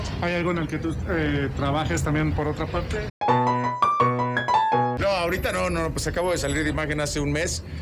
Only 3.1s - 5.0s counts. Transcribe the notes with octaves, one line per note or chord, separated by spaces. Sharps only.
G#5
B2 A5
B5
B5
D6
B2 C#6
B5
G#6
B5
A5
B2 G#5